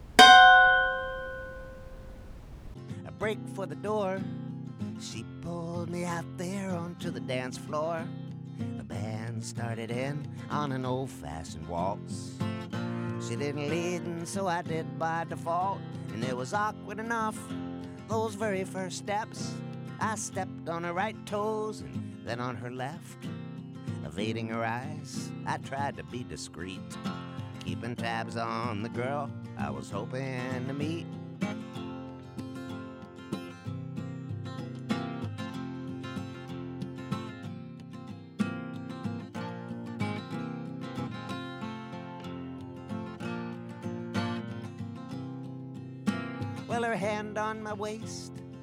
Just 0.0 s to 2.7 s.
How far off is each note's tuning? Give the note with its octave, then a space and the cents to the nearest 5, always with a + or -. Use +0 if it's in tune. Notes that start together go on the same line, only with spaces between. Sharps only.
C5 +0 F#5 +0